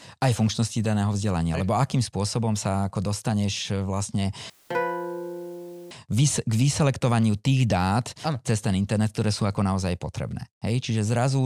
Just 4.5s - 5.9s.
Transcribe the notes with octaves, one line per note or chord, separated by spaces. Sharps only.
F3 B4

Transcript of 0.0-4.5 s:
aj funkčnosti daného vzdelania. Lebo akým spôsobom sa ako dostaneš e, vlastne